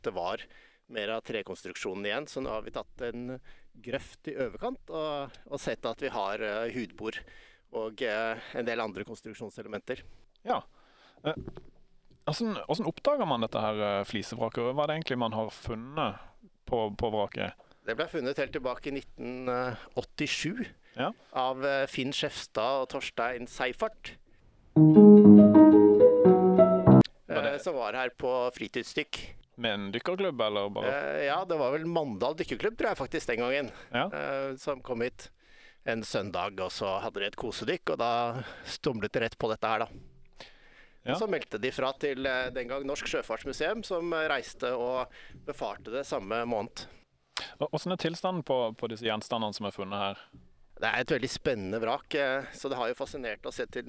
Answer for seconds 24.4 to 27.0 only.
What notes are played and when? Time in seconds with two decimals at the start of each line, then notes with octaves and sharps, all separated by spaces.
24.76 D#3
24.96 G#3
25.25 G#2
25.38 D#5
25.54 D#4
25.73 G#4
26.00 B4
26.25 F#3
26.58 E5
26.87 C2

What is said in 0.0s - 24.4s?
det var mer av trekonstruksjonen igjen. Så nå har vi tatt en grøft i overkant og, og sett at vi har hudbord og en del andre konstruksjonselementer. Ja. Hvordan, hvordan oppdager man dette her flisevraket? Hva er det egentlig man har funnet på, på vraket? Det ble funnet helt tilbake i 1987 Ja. av eh, Finn Skjefstad og Torstein Seifert,